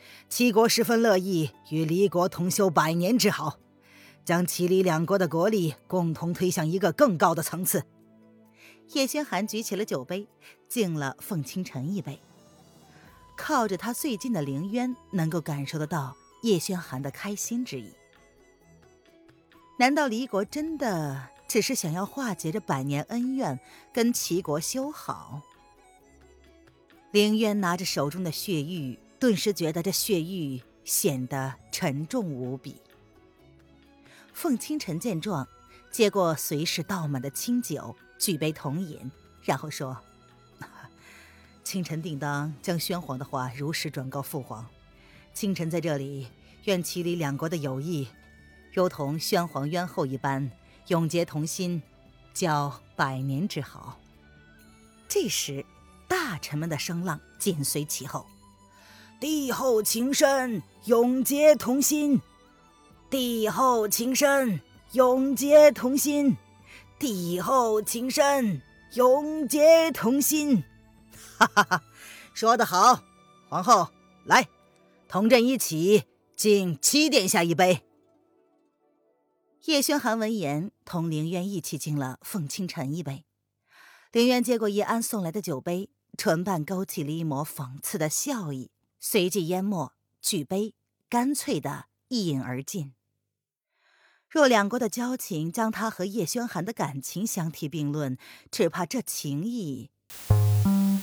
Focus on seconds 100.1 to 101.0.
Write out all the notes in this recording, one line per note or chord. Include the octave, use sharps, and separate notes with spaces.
G#2
G3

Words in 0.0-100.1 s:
齐国十分乐意与离国同修百年之好，将齐离两国的国力共同推向一个更高的层次。叶轩寒举起了酒杯，敬了凤清晨一杯。靠着他最近的凌渊，能够感受得到叶轩寒的开心之意。难道离国真的只是想要化解这百年恩怨，跟齐国修好？凌渊拿着手中的血玉，顿时觉得这血玉显得沉重无比。凤清晨见状，接过随侍倒满的清酒，举杯同饮，然后说。清晨定当将宣皇的话如实转告父皇。清晨在这里，愿齐李两国的友谊，如同宣皇渊后一般，永结同心，交百年之好。这时，大臣们的声浪紧随其后：“帝后情深，永结同心；帝后情深，永结同心；帝后情深，永结同心。”哈哈哈，说得好，皇后，来，同朕一起敬七殿下一杯。叶轩寒闻言，同凌渊一起敬了凤清晨一杯。凌渊接过叶安送来的酒杯，唇瓣勾起了一抹讽刺的笑意，随即淹没，举杯，干脆的一饮而尽。若两国的交情将他和叶轩寒的感情相提并论，只怕这情谊。